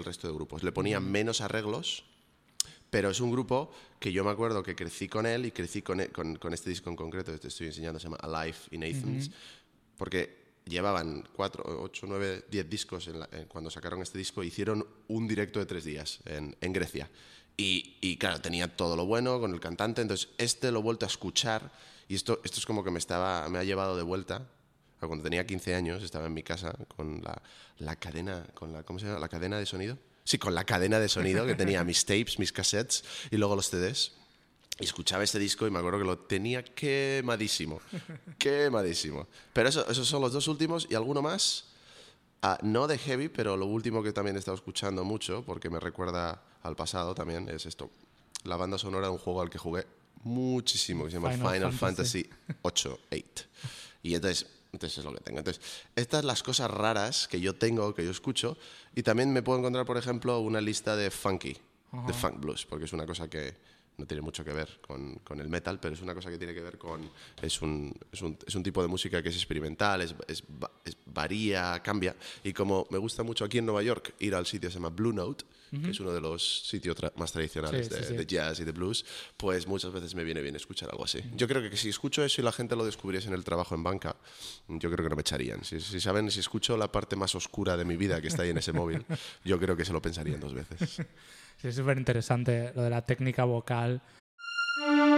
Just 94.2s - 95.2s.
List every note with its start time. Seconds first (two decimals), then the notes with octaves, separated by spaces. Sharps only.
94.38 F6
94.76 D4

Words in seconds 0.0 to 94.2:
resto de grupos. Le ponían menos arreglos, pero es un grupo que yo me acuerdo que crecí con él y crecí con, con, este disco en concreto, que te estoy enseñando, se llama Alive in Athens, uh -huh. porque llevaban 4, 8, 9, 10 discos en la, en, cuando sacaron este disco, hicieron un directo de tres días en, en Grecia. Y, y, claro, tenía todo lo bueno con el cantante, entonces este lo he vuelto a escuchar y esto, esto es como que me, estaba, me ha llevado de vuelta cuando tenía 15 años, estaba en mi casa con la, la cadena, con la, ¿cómo se llama? La cadena de sonido. Sí, con la cadena de sonido que tenía mis tapes, mis cassettes y luego los CDs. Y escuchaba este disco y me acuerdo que lo tenía quemadísimo. Quemadísimo. Pero eso, esos son los dos últimos y alguno más. Ah, no de heavy, pero lo último que también he estado escuchando mucho, porque me recuerda al pasado también, es esto. La banda sonora de un juego al que jugué muchísimo, que se llama Final Final, Fantasy. 8, 8. Y entonces, entonces es lo que tengo. Entonces, estas las cosas raras que yo tengo, que yo escucho, y también me puedo encontrar, por ejemplo, una lista de funky, de funk blues, porque es una cosa que no tiene mucho que ver con, con el metal, pero es una cosa que tiene que ver con... Es un, es un, es un tipo de música que es experimental, es, es, va- es- varía, cambia. Y como me gusta mucho aquí en Nueva York ir al sitio que se llama Blue Note, que es uno de los sitios tra- más tradicionales Sí, sí, de, sí. de jazz y de blues, pues muchas veces me viene bien escuchar algo así. Yo creo que si escucho eso y la gente lo descubriese en el trabajo en banca, yo creo que no me echarían. Si, si saben, si escucho la parte más oscura de mi vida que está ahí en ese móvil, yo creo que se lo pensarían dos veces. Sí, es súper interesante lo de la técnica vocal